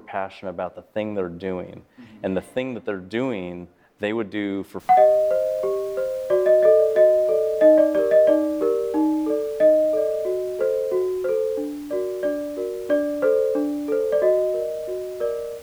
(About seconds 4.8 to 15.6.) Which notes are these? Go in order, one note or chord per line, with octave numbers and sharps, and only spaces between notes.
F#5
G4 D#5
C5
G4
C5
F#4 D5
D#5
A4 D5 D#5
D5
F#4 D#5
A4 D5
D#4 D#5
D5
G4 A#4 D5
D#5
D#4 D5
G4 A#4
D#4
A4 D5
D#4 D#5
A4 D5
F#4
A4 C5
F#4
A4 C5
D4
F#4 A#4 D5
D4 D5
F#4 A#4 D5
D4 D5
A4 C5
D4
A4 C5
D5
F#4 D#5
A#4
D5
F#4
A#4 D5